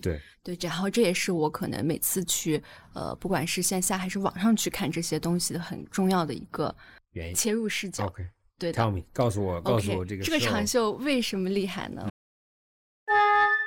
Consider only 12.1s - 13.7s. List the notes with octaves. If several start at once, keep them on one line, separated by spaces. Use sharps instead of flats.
G#4 A6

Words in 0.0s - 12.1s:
对对，然后这也是我可能每次去呃，不管是线下还是网上去看这些东西的很重要的一个原因切入视角。OK，对，Tell me，告诉我，告诉我这个这个长袖为什么厉害呢？